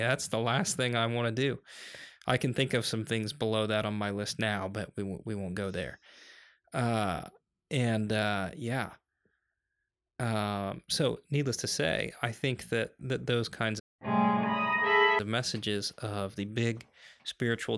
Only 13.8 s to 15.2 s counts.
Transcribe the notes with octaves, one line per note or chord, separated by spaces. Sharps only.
A2 C3 G3 G#3
A#5 B5 D#6
G#4 A4 E5 B5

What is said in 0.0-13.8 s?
That's the last thing I want to do. I can think of some things below that on my list now, but we won't, we won't go there. Uh, and uh, yeah. Um, so, needless to say, I think that, that those kinds